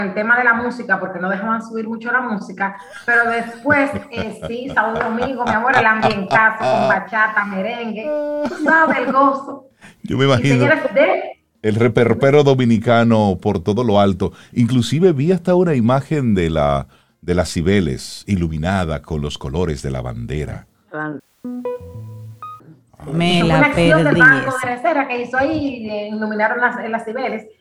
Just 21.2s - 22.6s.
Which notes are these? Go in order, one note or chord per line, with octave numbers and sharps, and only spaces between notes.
B3
B4
F2
A2
D#6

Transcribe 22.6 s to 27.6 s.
Me la perdí. del banco de reserva que hizo ahí, iluminaron las, las Cibeles.